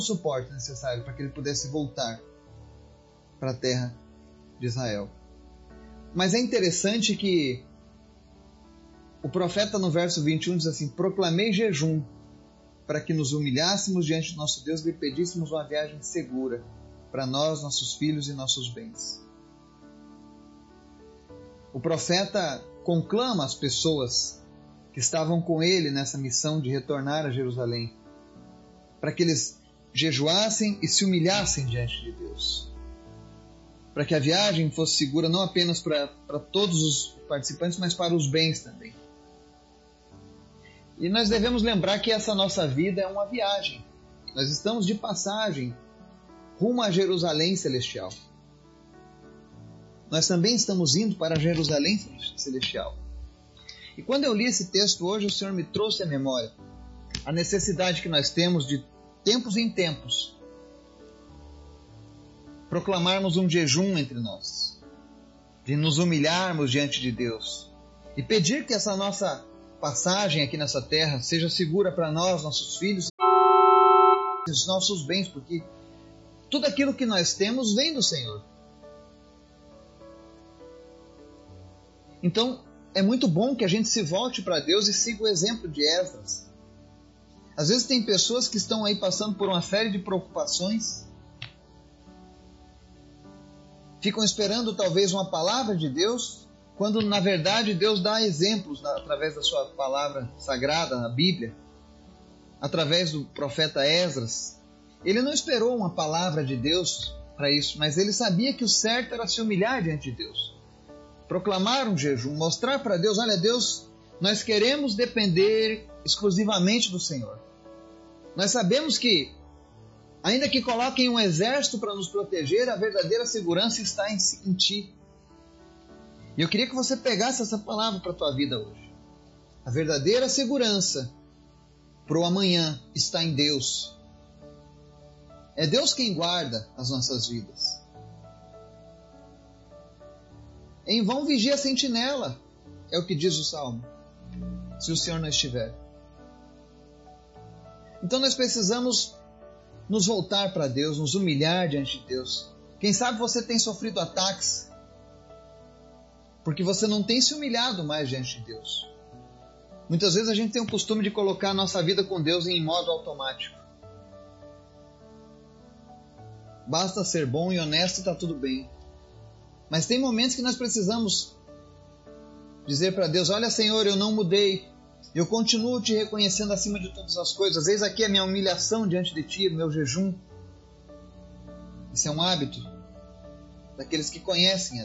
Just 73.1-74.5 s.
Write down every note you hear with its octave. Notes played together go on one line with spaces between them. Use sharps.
F#4 G4 F#5 A5 C6 E6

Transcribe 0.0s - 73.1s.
suporte necessário para que ele pudesse voltar para a terra de Israel. Mas é interessante que o profeta no verso 21 diz assim: Proclamei jejum para que nos humilhássemos diante do nosso Deus e lhe pedíssemos uma viagem segura para nós, nossos filhos e nossos bens. O profeta conclama as pessoas que estavam com ele nessa missão de retornar a Jerusalém, para que eles jejuassem e se humilhassem diante de Deus. Para que a viagem fosse segura não apenas para, para todos os participantes, mas para os bens também. E nós devemos lembrar que essa nossa vida é uma viagem. Nós estamos de passagem rumo a Jerusalém celestial. Nós também estamos indo para Jerusalém celestial. E quando eu li esse texto hoje, o Senhor me trouxe à memória a necessidade que nós temos de tempos em tempos proclamarmos um jejum entre nós, de nos humilharmos diante de Deus e pedir que essa nossa passagem aqui nessa terra seja segura para nós, nossos filhos